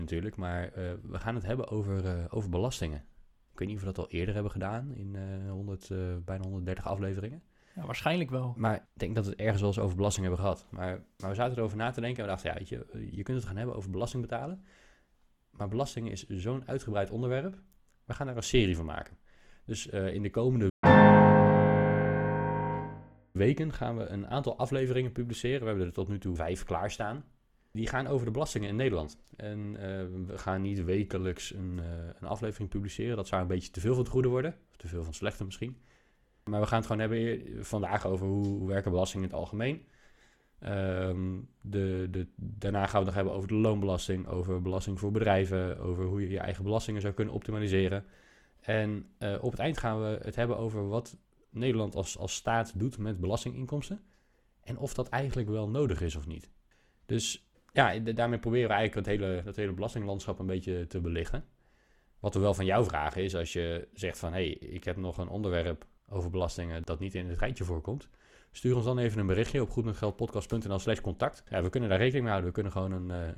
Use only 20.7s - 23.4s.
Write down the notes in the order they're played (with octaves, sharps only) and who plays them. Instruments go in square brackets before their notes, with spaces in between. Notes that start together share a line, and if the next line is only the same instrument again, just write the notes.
[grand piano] G1 G#2 D#3 C4 A5 A6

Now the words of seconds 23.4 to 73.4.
weken gaan we een aantal afleveringen publiceren. We hebben er tot nu toe vijf klaarstaan. Die gaan over de belastingen in Nederland. En eh, we gaan niet wekelijks een, eh, een aflevering publiceren. Dat zou een beetje te veel van het goede worden. Of te veel van het slechte misschien. Maar we gaan het gewoon hebben vandaag over hoe, hoe werken belastingen in het algemeen. Ehm, de, de, daarna gaan we het nog hebben over de loonbelasting, over belasting voor bedrijven, over hoe je je eigen belastingen zou kunnen optimaliseren. En eh, op het eind gaan we het hebben over wat Nederland als, als staat doet met belastinginkomsten. En of dat eigenlijk wel nodig is of niet. Dus ja, daarmee proberen we eigenlijk het hele, dat hele belastinglandschap een beetje te belichten. Wat we wel van jou vragen is als je zegt van... hé, hey, ik heb nog een onderwerp over belastingen dat niet in het rijtje voorkomt... Stuur ons dan even een berichtje op goedmetgeldpodcast.nl slash contact. Ja, we kunnen daar rekening mee houden. We kunnen gewoon een, eh,